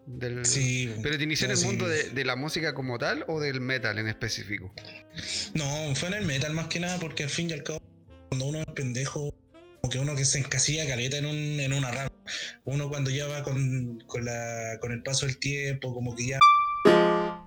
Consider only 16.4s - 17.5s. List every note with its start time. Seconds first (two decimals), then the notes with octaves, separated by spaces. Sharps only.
16.41 D6
16.85 F3 G#3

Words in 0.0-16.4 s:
Del- Sí, ¿Pero te inició en el sí. mundo de, de la música como tal o del metal en específico? No, fue en el metal más que nada, porque al fin y al cabo, cuando uno es pendejo, como que uno que se encasilla caleta en, un, en una rama. Uno cuando ya va con, con, la, con el paso del tiempo, como que ya